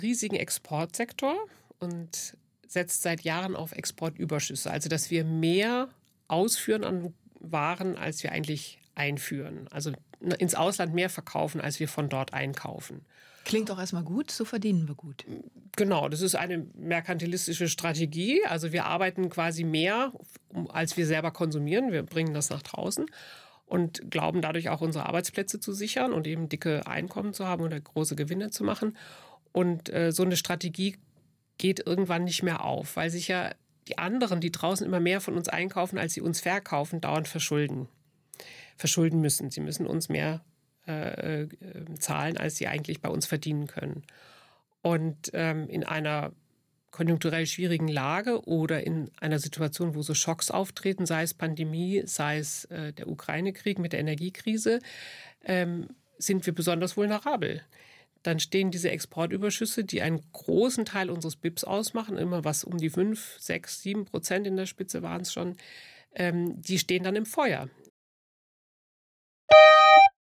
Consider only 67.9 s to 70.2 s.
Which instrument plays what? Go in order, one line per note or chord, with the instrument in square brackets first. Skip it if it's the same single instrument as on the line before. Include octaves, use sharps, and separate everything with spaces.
[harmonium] D#5 [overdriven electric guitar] G5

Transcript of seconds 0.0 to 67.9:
riesigen Exportsektor und setzt seit Jahren auf Exportüberschüsse, also dass wir mehr ausführen an Waren, als wir eigentlich einführen. Also ins Ausland mehr verkaufen, als wir von dort einkaufen. Klingt doch erstmal gut, so verdienen wir gut. Genau, das ist eine merkantilistische Strategie. Also wir arbeiten quasi mehr, als wir selber konsumieren. Wir bringen das nach draußen und glauben dadurch auch unsere Arbeitsplätze zu sichern und eben dicke Einkommen zu haben oder große Gewinne zu machen. Und äh, so eine Strategie geht irgendwann nicht mehr auf, weil sich ja die anderen, die draußen immer mehr von uns einkaufen, als sie uns verkaufen, dauernd verschulden. Verschulden müssen. Sie müssen uns mehr äh, äh, zahlen, als sie eigentlich bei uns verdienen können. Und ähm, in einer konjunkturell schwierigen Lage oder in einer Situation, wo so Schocks auftreten, sei es Pandemie, sei es äh, der Ukraine-Krieg mit der Energiekrise, ähm, sind wir besonders vulnerabel dann stehen diese Exportüberschüsse, die einen großen Teil unseres BIPs ausmachen, immer was um die fünf, sechs, sieben Prozent in der Spitze waren es schon, ähm, die stehen dann im Feuer.